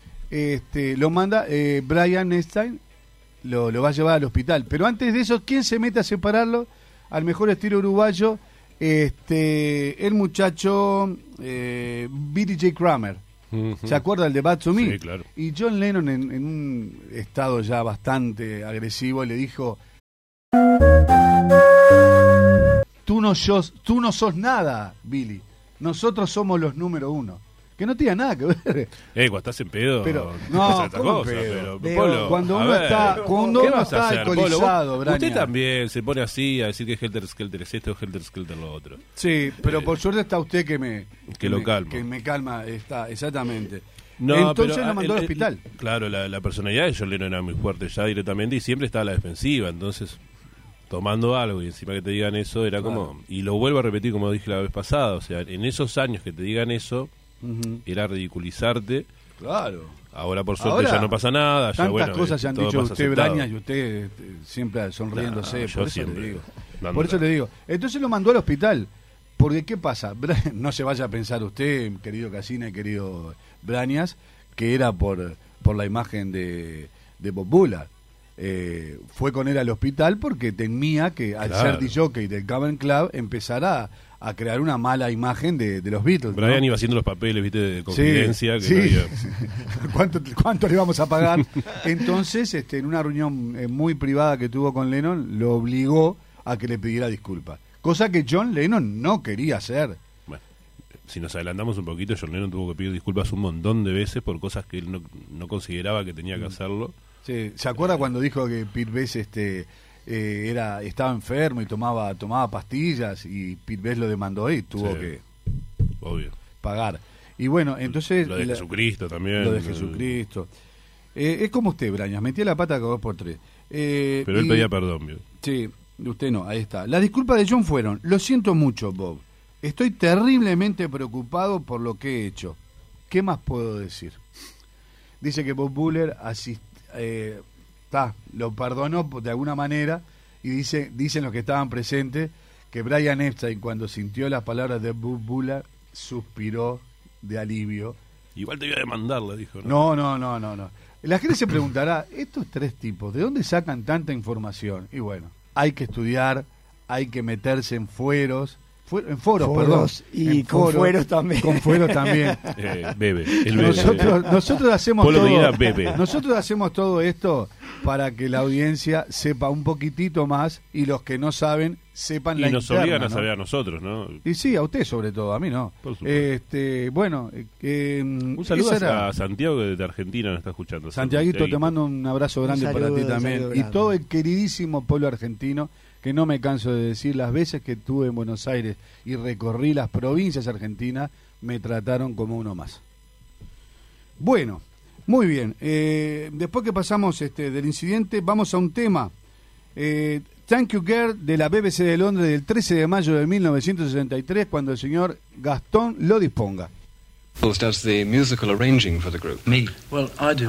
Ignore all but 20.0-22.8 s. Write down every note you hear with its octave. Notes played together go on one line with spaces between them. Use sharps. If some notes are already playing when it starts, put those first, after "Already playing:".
B3 F5
D#2 C#5
F2 G5
C#5
G2
D1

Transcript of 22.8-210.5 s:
tú no, sos, tú no sos nada, Billy. Nosotros somos los número uno. Que no tiene nada que ver. Eh, cuando estás en pedo. Pero, no, pero, Polo, cuando uno ver, está- cuando ¿qué uno vas a está hacer, Polo? alcoholizado, Braña. Usted también se pone así a decir que Helter Skelter es esto, Helter Skelter lo otro. Sí, pero por suerte está usted que me. Que lo me- calma. Que me calma, está, exactamente. No, Entonces pero, lo ah, mandó el- al el- hospital. claro, la, la personalidad de John Lennon era muy fuerte ya directamente y siempre estaba a la defensiva. Entonces, tomando algo y encima que te digan eso, era como. Y lo vuelvo a repetir como dije la vez pasada. O sea, en esos años que te digan eso, era ridiculizarte. Claro. Ahora, por suerte, Ahora, ya no pasa nada. Ya, Tantas bueno, cosas eh, se han dicho usted, aceptado. Braña, y usted este, siempre sonriéndose. Yo por eso siempre le digo. Por eso le digo. Entonces lo mandó al hospital. Porque, ¿qué pasa? No se vaya a pensar usted, querido Casina y querido Brañas, que era por, por la imagen de, de Bob Bullard. Eh, fue con él al hospital porque temía que al ser DJ del Cavern Club empezara a, a crear una mala imagen de, de los Beatles. ¿no? Brian iba haciendo los papeles, viste, de confidencia. que Sí, no ¿Cuánto, ¿Cuánto le vamos a pagar? Entonces, este, en una reunión eh, muy privada que tuvo con Lennon, lo obligó a que le pidiera disculpas. Cosa que John Lennon no quería hacer. Si nos adelantamos un poquito, John Lennon tuvo que pedir disculpas un montón de veces por cosas que él no, no consideraba que tenía que Mm. hacerlo. Sí, ¿Se acuerda cuando dijo que Pete Best este, eh, era, estaba enfermo y tomaba, tomaba pastillas y Pete Best lo demandó y tuvo Sí. que Obvio. pagar? Y bueno, entonces... Lo de la- Jesucristo también. Lo de eh, Jesucristo. Eh, es como usted, Brañas, metía la pata cada dos por tres. Eh, Pero él y- pedía perdón, vio. Sí, usted no, ahí está. Las disculpas de John fueron, lo siento mucho, Bob. Estoy terriblemente preocupado por lo que he hecho. ¿Qué más puedo decir? Dice que Bob Buller asist, eh, ta, lo perdonó de alguna manera y dice, dicen los que estaban presentes que Brian Epstein cuando sintió las palabras de Buller suspiró de alivio. Igual te iba a demandar, le dijo. ¿no? No, no, no, no, no. La gente se preguntará, estos tres tipos, ¿de dónde sacan tanta información? Y bueno, hay que estudiar, hay que meterse en fueros, fu- en foros, Foros, perdón. y en con fueros también. Con fueros también. Eh, bebe. El bebe. Nosotros, nosotros hacemos Polo todo, bebe. nosotros hacemos todo esto para que la audiencia sepa un poquitito más y los que no saben sepan la Y nos interna, obligan a ¿no? saber a nosotros, ¿no? Y sí, a usted sobre todo, a mí no. Por supuesto. Este, bueno, eh, eh, Un saludo a Santiago que de Argentina nos está escuchando. Santiaguito, te mando un abrazo Un grande para ti también. Y todo el queridísimo pueblo argentino, que no me canso de decir, las veces que estuve en Buenos Aires y recorrí las provincias argentinas, me trataron como uno más. Bueno, muy bien. Eh, después que pasamos este, del incidente, vamos a un tema. Eh, Thank You Girl de la BBC de Londres del 13 de mayo de 1963, cuando el señor Gastón lo disponga. Does the musical arranging for the group? Me. Well, I do.